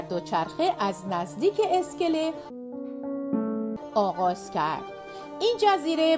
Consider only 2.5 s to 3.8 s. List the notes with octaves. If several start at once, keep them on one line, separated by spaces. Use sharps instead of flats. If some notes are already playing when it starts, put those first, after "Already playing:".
Already playing: B3
C#4
C#4
A3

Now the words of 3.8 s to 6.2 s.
آغاز کرد. این جزیره